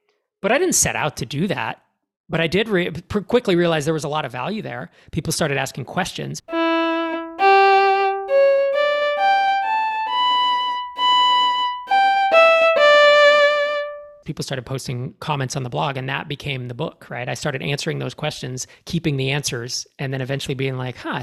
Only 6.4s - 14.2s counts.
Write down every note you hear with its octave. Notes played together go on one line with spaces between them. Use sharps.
E4
G4
C#5
D5
G5
A5
B5
B5
G5
E5
D5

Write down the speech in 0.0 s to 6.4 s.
but I didn't set out to do that but I did re- quickly realize there was a lot of value there. People started asking questions.